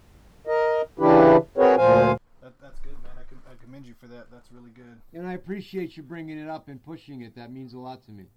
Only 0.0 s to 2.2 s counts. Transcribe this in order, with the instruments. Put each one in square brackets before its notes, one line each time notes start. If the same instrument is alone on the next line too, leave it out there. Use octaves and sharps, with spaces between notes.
[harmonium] A#4 D#5
C#3 E3 D4 E4 G4 B4
C4 F#4 G#4 A#4 B4 C#5
D2 A#2 F3 C5 F5 G#5